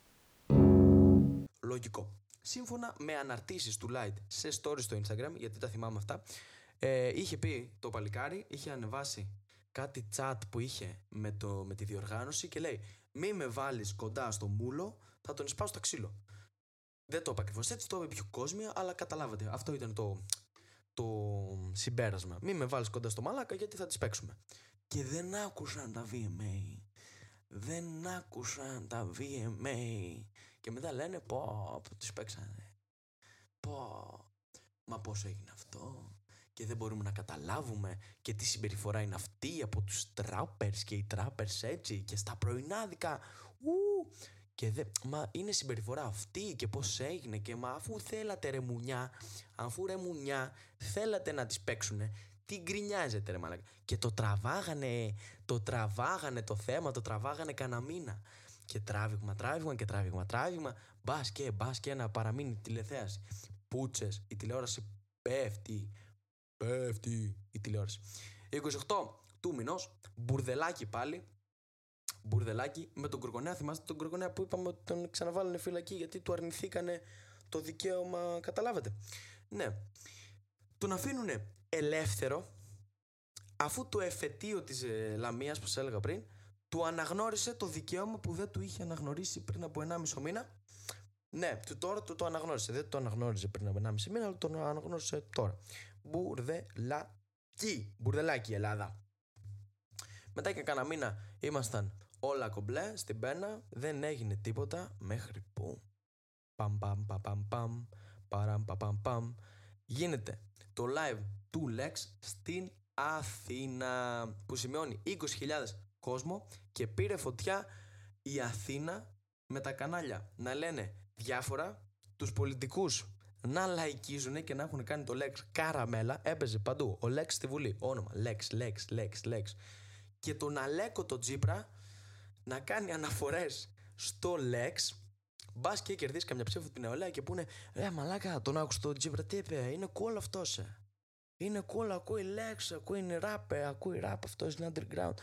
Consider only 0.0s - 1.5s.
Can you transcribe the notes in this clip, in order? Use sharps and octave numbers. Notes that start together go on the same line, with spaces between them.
C#2 F#2